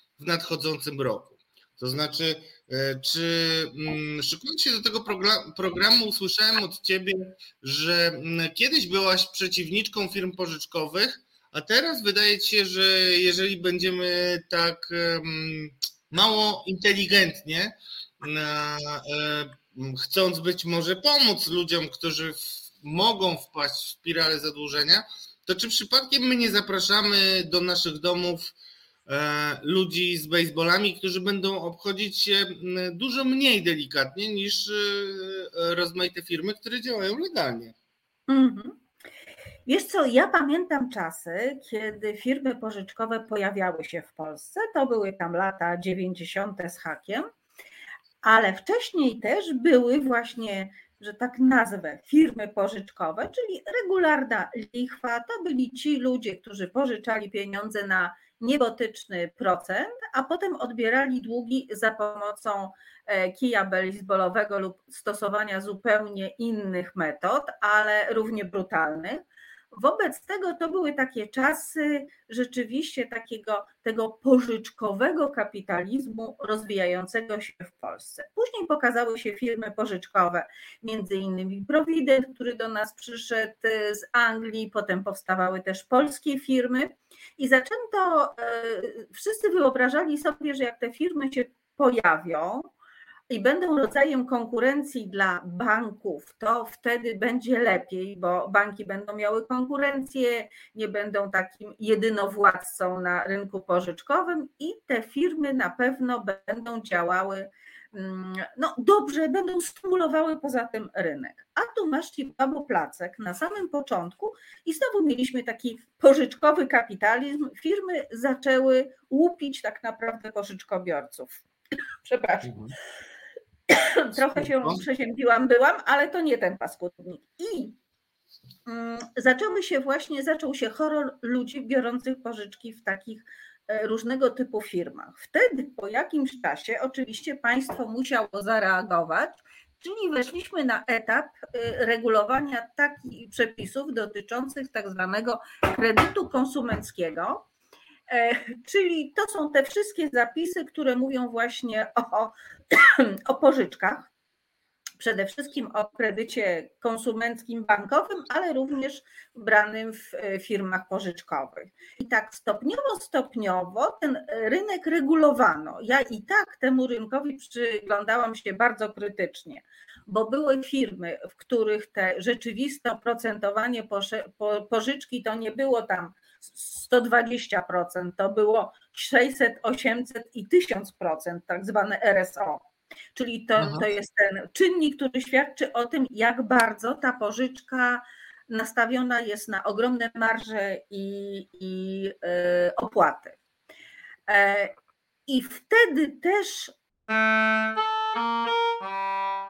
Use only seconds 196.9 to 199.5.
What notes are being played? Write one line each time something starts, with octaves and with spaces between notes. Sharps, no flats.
A3
A4
A#3
A#4
G3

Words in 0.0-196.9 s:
w nadchodzącym roku. To znaczy, czy mm, szykując się do tego progra- programu, usłyszałem od Ciebie, że mm, kiedyś byłaś przeciwniczką firm pożyczkowych, a teraz wydaje Ci się, że jeżeli będziemy tak mało inteligentnie, chcąc być może pomóc ludziom, którzy w, mogą wpaść w spiralę zadłużenia, to czy przypadkiem my nie zapraszamy do naszych domów e, ludzi z baseballami, którzy będą obchodzić się dużo mniej delikatnie niż e, rozmaite firmy, które działają legalnie? Mhm. Wiesz co, ja pamiętam czasy, kiedy firmy pożyczkowe pojawiały się w Polsce. To były tam lata 90. z hakiem, ale wcześniej też były właśnie, że tak nazwę, firmy pożyczkowe, czyli regularna lichwa. To byli ci ludzie, którzy pożyczali pieniądze na niebotyczny procent, a potem odbierali długi za pomocą e, kija baseballowego lub stosowania zupełnie innych metod, ale równie brutalnych. Wobec tego to były takie czasy rzeczywiście takiego tego pożyczkowego kapitalizmu rozwijającego się w Polsce. Później pokazały się firmy pożyczkowe, między innymi Provident, który do nas przyszedł z Anglii, potem powstawały też polskie firmy i zaczęto, e, wszyscy wyobrażali sobie, że jak te firmy się pojawią, i będą rodzajem konkurencji dla banków, to wtedy będzie lepiej, bo banki będą miały konkurencję, nie będą takim jedynowładcą na rynku pożyczkowym i te firmy na pewno będą działały mm, no dobrze, będą stymulowały poza tym rynek. A tu masz ci babo placek na samym początku i znowu mieliśmy taki pożyczkowy kapitalizm. Firmy zaczęły łupić tak naprawdę pożyczkobiorców. Przepraszam. Mhm. Trochę się przeziębiłam byłam, ale to nie ten paskudnik. I mm, zaczęły się właśnie, zaczął się horror ludzi biorących pożyczki w takich e, różnego typu firmach. Wtedy po jakimś czasie oczywiście państwo musiało zareagować Czyli weszliśmy na etap y, regulowania takich przepisów dotyczących tak zwanego kredytu konsumenckiego, e, czyli to są te wszystkie zapisy, które mówią właśnie o, o pożyczkach przede wszystkim o kredycie konsumenckim bankowym, ale również branym w e, firmach pożyczkowych. I tak stopniowo, stopniowo ten rynek regulowano. Ja i tak temu rynkowi przyglądałam się bardzo krytycznie, bo były firmy, w których te rzeczywiste oprocentowanie pożyczki to nie było tam 120%, to było 600, 800 i 1000%, tak zwane RSO. Czyli to, to jest ten czynnik, który świadczy o tym, jak bardzo ta pożyczka nastawiona jest na ogromne marże i, i e, opłaty. E, I wtedy też